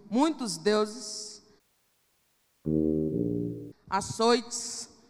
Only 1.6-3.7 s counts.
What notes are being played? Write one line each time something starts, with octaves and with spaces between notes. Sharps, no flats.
D#2
A#1